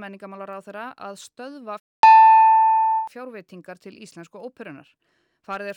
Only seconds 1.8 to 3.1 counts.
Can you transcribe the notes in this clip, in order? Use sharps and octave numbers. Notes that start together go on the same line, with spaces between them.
A5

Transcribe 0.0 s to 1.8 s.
menningamálar á þeirra að stöðva